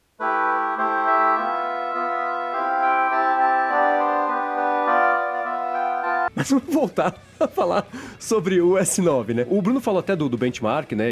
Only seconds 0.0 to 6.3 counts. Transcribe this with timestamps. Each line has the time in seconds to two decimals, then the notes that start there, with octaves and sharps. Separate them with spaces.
0.20 A3 E4 G4 B4
0.78 A3 E4 G4 C5
1.07 E5
1.37 B3 F4
1.94 B3 F4
2.53 C4 E4 G4 F5
2.82 G5
3.11 C4 E4 G4 A5
3.40 A5
3.70 B3 D4 G4 D5
3.99 C5
4.27 B3 D4 G4 B4
4.57 B4
4.87 B3 F4 D5
5.16 D5
5.34 D5
5.45 B3 F4 E5
5.74 G5
6.03 B3 F4 A5